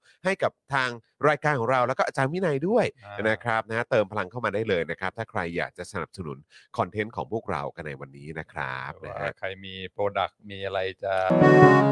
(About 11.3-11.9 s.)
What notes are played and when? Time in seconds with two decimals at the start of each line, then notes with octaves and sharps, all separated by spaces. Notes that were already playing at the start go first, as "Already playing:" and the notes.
Already playing: B2 E3 F#3
11.41 D3 F#4
11.62 C#3 G#3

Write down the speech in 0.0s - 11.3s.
ให้กับทางรายการของเราแล้วก็อาจารย์วินัยด้วยอ่านนะครับนะฮะเติมพลังเข้ามาได้เลยนะครับ ถ้าใครอยากจะสนับสนุน content ของพวกเรากันในวันนี้นะครับหรือนะว่าฮะ ใครมี product มีอะไรจะ